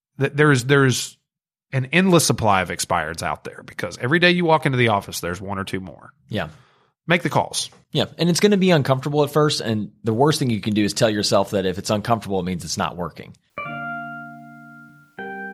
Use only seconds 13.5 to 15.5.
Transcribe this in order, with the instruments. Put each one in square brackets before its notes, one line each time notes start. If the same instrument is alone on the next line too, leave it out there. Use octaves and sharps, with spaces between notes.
[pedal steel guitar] D5
[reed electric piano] D3 A#3 D4 [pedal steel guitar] F5
[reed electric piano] G3 C4 G4 A#4 [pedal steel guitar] G5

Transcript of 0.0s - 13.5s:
Th- There's there's an endless supply of expireds out there because every day you walk into the office, there's one or two more. Yeah. Make the calls. Yeah. And it's going to be uncomfortable at first. And the worst thing you can do is tell yourself that if it's uncomfortable, it means it's not working.